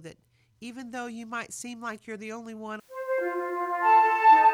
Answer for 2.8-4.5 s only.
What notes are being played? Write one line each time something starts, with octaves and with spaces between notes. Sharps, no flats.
C5
C5
F4
F4
F4
F4
A4 A5
A4
A4
D#4